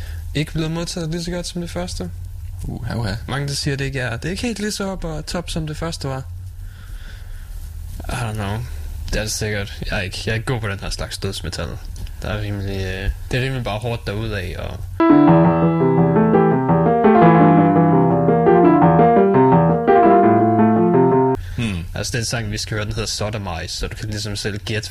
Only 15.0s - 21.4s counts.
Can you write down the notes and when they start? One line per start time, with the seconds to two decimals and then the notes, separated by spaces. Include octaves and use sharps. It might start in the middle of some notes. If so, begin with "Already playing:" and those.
Already playing: E4
15.10 D3
15.27 E2
15.45 E2
15.62 E3
15.80 C3
15.97 E2
16.16 A3
16.33 E3 G4
16.51 C3
16.69 E2
16.86 A#3
17.04 A3 G4
17.15 F4
17.22 E3 E4
17.35 F4
17.40 G2
17.57 G2
17.76 E3
17.92 C3
18.10 E2
18.28 A#3
18.46 F3 G4
18.55 F4
18.63 D3 E4
18.73 F4
18.82 E2
18.99 A#3
19.16 G3
19.34 C3
19.52 E2
19.69 A#3
19.87 A#3 G4
19.95 F4
20.03 E4
20.05 G3 F4
20.23 A2
20.40 A2
20.59 A3
20.76 F3
20.94 C3
21.11 C3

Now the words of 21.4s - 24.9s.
Hmm. altså den sang, vi skal høre, den hedder Sodomize, så du kan ligesom selv gætte,